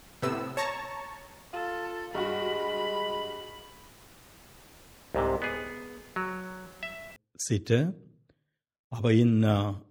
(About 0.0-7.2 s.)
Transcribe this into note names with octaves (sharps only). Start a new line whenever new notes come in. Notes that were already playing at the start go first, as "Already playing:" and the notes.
A2 C3 B3 E6
C#5 A5 A#5 C#6
F4 A4
G2 G#3 F#4 B5
C2 G#2 C3
B3 G#4
F#3
E5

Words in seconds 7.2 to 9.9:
Sitte. Aber in äh,